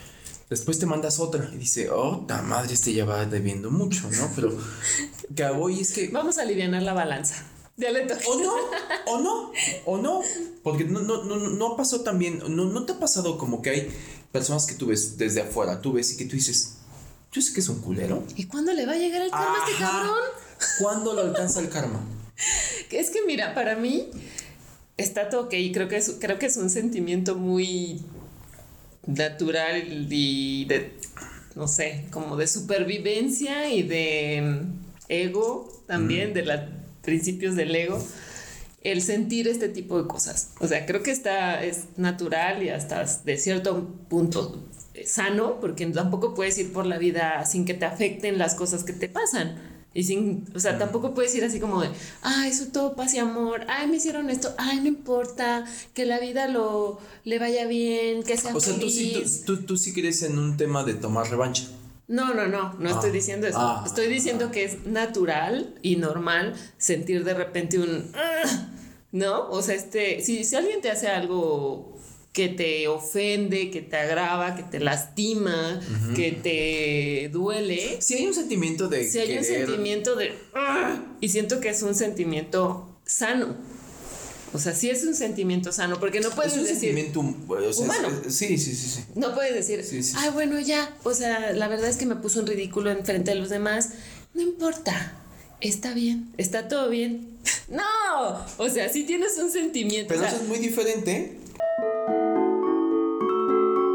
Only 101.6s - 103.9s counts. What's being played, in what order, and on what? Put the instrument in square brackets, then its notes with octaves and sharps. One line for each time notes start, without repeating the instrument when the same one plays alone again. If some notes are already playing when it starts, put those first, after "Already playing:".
Already playing: [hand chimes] E5
B3 A4
E5
A3 E4 A4 F#5
C#4 F#4 A4 A5
C#4 E4 A4 C#6
C#4 A4
A3 F#4 A4 C#6
E6
C#6
C#4 F#4 A4 E6
C#4 F#4 C#6